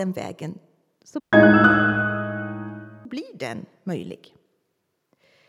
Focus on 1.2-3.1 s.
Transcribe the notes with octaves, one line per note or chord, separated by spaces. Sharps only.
A2 G#3 D#4 G#6
F#6
E6
D#6 F#6